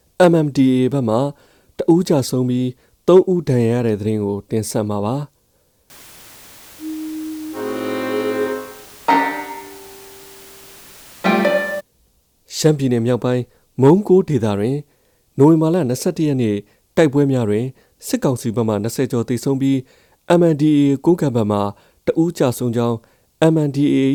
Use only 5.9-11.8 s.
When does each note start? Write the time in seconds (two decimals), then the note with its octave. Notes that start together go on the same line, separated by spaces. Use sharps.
6.79 D#4
7.54 A2 C4 D#4 F#4 G#4
9.08 D4 G4 F#5 A#5
11.24 G3 A3 F4 G5
11.45 D5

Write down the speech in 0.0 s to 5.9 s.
MMDA ဘက်မှ တအူးကြဆုံးပြီး 3ဦးဒဏ်ရာရတဲ့တဲ့ရင်ကို တင်ဆက်မှာပါ